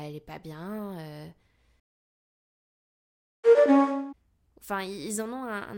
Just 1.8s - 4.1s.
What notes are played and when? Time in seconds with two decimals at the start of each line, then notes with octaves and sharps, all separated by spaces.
3.45 A#4
3.56 D5
3.67 C#4